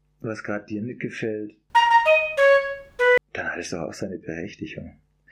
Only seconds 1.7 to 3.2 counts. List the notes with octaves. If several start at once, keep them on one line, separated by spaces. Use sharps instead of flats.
A#5
A#5
D#5
C#5
B4